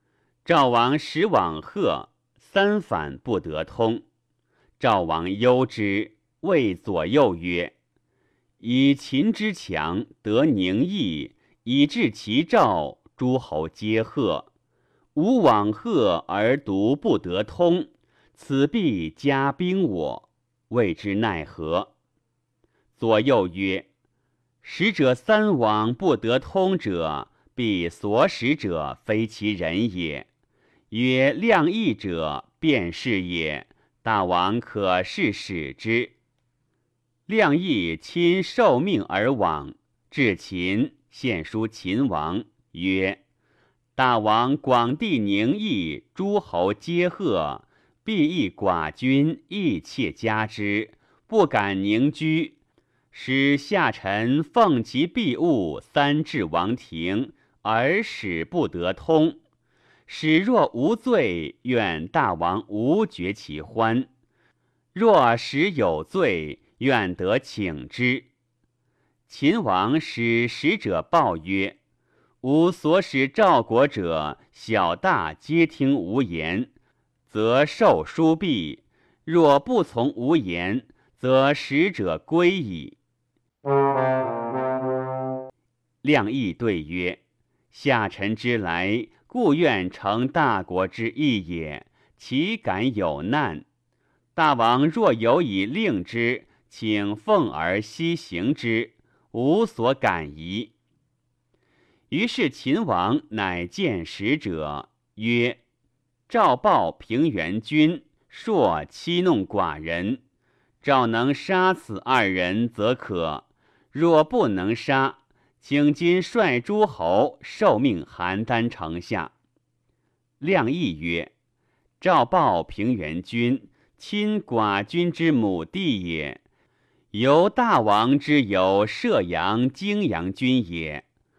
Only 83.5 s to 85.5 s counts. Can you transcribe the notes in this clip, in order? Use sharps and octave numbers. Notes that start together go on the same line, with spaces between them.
C#3
C3
A#2
C3
C3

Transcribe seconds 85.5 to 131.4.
亮义对曰：“下臣之来，故愿成大国之义也。岂敢有难？大王若有以令之，请奉而西行之，无所敢疑。”于是秦王乃见使者曰：“赵报平原君，朔欺弄寡人。赵能杀此二人，则可；若不能杀，”请今率诸侯受命邯郸城下。亮义曰：“赵报平原君，亲寡君之母弟也。由大王之有射阳、荆阳君也。